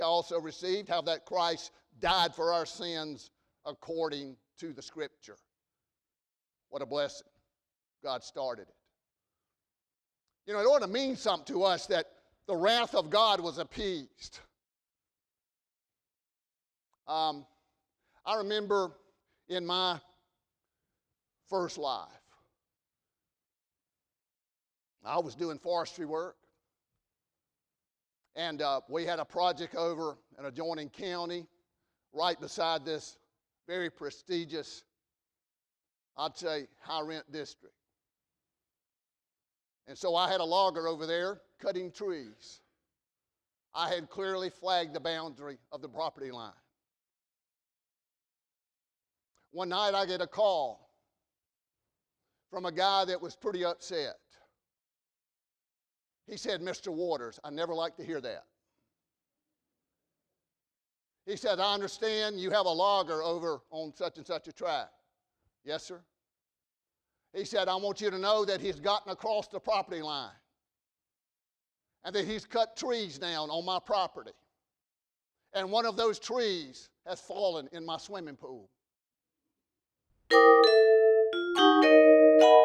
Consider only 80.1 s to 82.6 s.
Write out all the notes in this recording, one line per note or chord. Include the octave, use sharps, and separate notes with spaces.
E4 A#4 C5 G5 D6 D#6
A4 E5
F4
D#4 G4 F#5 G#5 C#6
D#4 A#4 C#5 D#5
A#4 D#5 F#5 G#5 B5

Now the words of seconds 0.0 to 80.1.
also received, how that Christ died for our sins according to the Scripture. What a blessing. God started it. You know, it ought to mean something to us that the wrath of God was appeased. Um, I remember in my first life, I was doing forestry work. And uh, we had a project over in adjoining county right beside this very prestigious, I'd say, high rent district. And so I had a logger over there cutting trees. I had clearly flagged the boundary of the property line. One night I get a call from a guy that was pretty upset. He said, Mr. Waters, I never like to hear that. He said, I understand you have a logger over on such and such a track. Yes, sir. He said, I want you to know that he's gotten across the property line and that he's cut trees down on my property. And one of those trees has fallen in my swimming pool.